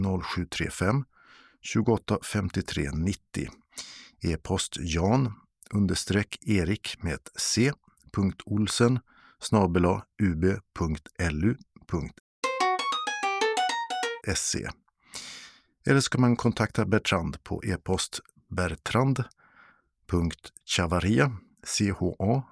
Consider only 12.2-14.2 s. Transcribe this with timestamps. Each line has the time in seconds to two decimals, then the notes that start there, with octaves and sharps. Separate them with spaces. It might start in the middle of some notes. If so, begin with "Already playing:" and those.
12.44 C5
12.60 F#4
12.79 C#6
12.92 D#6
13.07 G#5
13.23 G4
13.41 A4
13.57 F#5
13.69 A#5
13.90 F#5
14.03 A#4